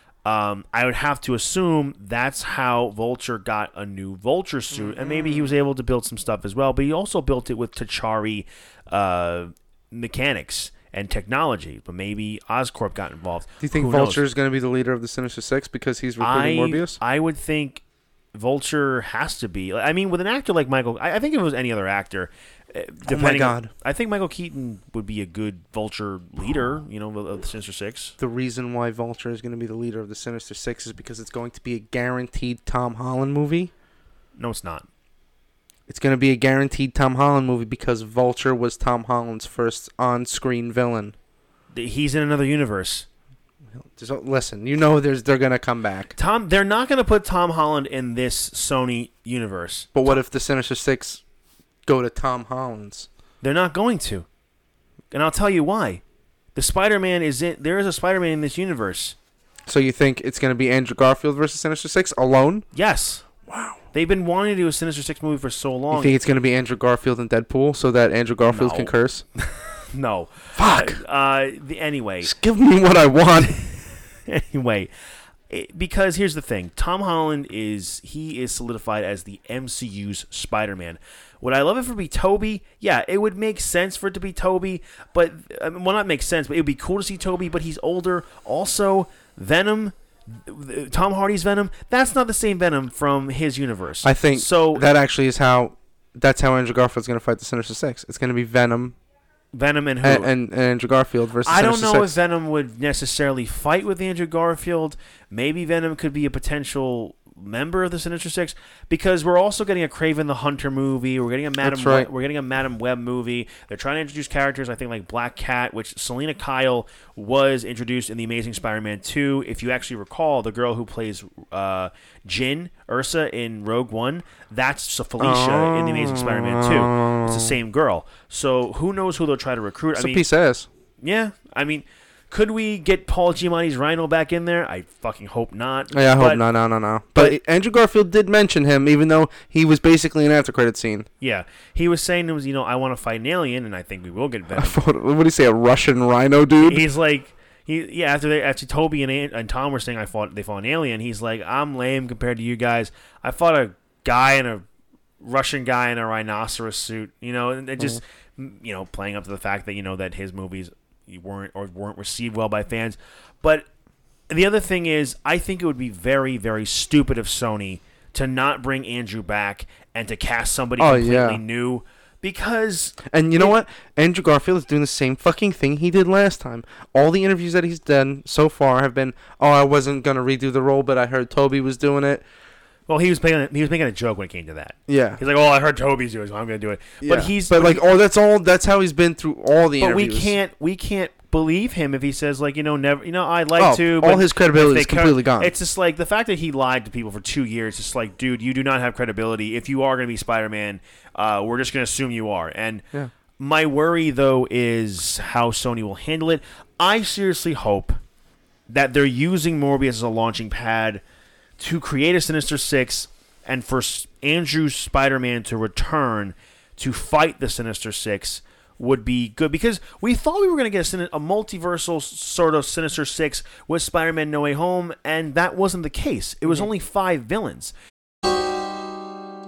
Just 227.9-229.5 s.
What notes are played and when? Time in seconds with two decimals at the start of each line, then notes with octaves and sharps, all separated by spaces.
228.23 G3 D#4 F#4 G4 C5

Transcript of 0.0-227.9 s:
Um, I would have to assume that's how Vulture got a new Vulture suit, and maybe he was able to build some stuff as well. But he also built it with Chitauri uh, mechanics and technology. But maybe Oscorp got involved. Do you think Who knows? Vulture is going to be the leader of the Sinister Six because he's I, recruiting Morbius? I would think Vulture has to be. I mean, with an actor like Michael, I, I think if it was any other actor, uh, depending. God. I think Michael Keaton would be a good Vulture leader. You know, of the Sinister Six. The reason why Vulture is going to be the leader of the Sinister Six is because it's going to be a guaranteed Tom Holland movie. No, it's not. It's going to be a guaranteed Tom Holland movie because Vulture was Tom Holland's first on-screen villain. He's in another universe. Just listen, you know there's they're going to come back. Tom, they're not going to put Tom Holland in this Sony universe. But what if the Sinister Six go to Tom Holland's? They're not going to, and I'll tell you why. The Spider-Man is in. There is a Spider-Man in this universe. So you think it's going to be Andrew Garfield versus Sinister Six alone? Yes. Wow. They've been wanting to do a Sinister Six movie for so long. You think it's going to be Andrew Garfield and Deadpool so that Andrew Garfield No. can curse? no. Fuck. Uh, the, anyway, Just give me what I want. anyway, it, because here's the thing: Tom Holland is he is solidified as the MCU's Spider-Man. Would I love it for it to be Tobey? Yeah, it would make sense for it to be Tobey, but I mean, well, not make sense, but it would be cool to see Tobey. But he's older. Also, Venom. Tom Hardy's Venom. That's not the same Venom from his universe. I think so. that actually is how. That's how Andrew Garfield's going to fight the Sinister Six. It's going to be Venom Venom and who? and, and, and Andrew Garfield versus. I don't Sinister know if Venom would necessarily fight with Andrew Garfield. Maybe Venom could be a potential member of the Sinister Six because we're also getting a Kraven the Hunter movie. We're getting a Madame That's right. Web, we're getting a Madame Web movie. They're trying to introduce characters I think like Black Cat, which Selina Kyle was introduced in the Amazing Spider-Man 2. If you actually recall, the girl who plays uh, Jyn Erso in Rogue One, that's Felicia in the Amazing Spider-Man 2. It's the um, same girl. So who knows who they'll try to recruit? It's I mean, a piece of ass. yeah, I mean, could we get Paul Giamatti's Rhino back in there? I fucking hope not. Yeah, I hope But, no, no, no, no. But, Andrew Garfield did mention him, even though he was basically an after credit scene. Yeah, he was saying it was, you know, I want to fight an alien, and I think we will get thought, what do you say? A Russian rhino dude? He's like, he yeah. After they, after Tobey and and Tom were saying I fought, they fought an alien. He's like, I'm lame compared to you guys. I fought a guy in a Russian guy in a rhinoceros suit. You know, and it just, mm-hmm. m you know, playing up to the fact that you know that his movies weren't or weren't received well by fans. But the other thing is, I think it would be very, very stupid of Sony to not bring Andrew back and to cast somebody Oh, completely yeah. new because And you know what? Andrew Garfield is doing the same fucking thing he did last time. All the interviews that he's done so far have been, "Oh, I wasn't gonna redo the role, but I heard Tobey was doing it." Well, he was making he was making a joke when it came to that. Yeah, He's like, "Oh, I heard Tobey's doing, it, so I'm going to do it." Yeah. But he's but like, oh, that's all. That's how he's been through all the but we can't we can't believe him if he says like you know never you know I'd like Oh, to. all his credibility is completely gone. It's just like the fact that he lied to people for two years. It's like, dude, you do not have credibility. If you are going to be Spider Man, uh, we're just going to assume you are. And Yeah. my worry though is how Sony will handle it. I seriously hope that they're using Morbius as a launching pad to create a Sinister Six and for Andrew Spider Man to return to fight the Sinister Six would be good because we thought we were going to get a, a multiversal sort of Sinister Six with Spider Man No Way Home, and that wasn't the case. It was mm-hmm. only five villains,